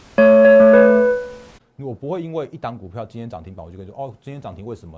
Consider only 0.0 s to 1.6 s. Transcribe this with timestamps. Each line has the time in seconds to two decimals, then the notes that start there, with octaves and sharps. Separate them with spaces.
0.18 A3 C#5
0.45 C#5
0.60 A3
0.73 B4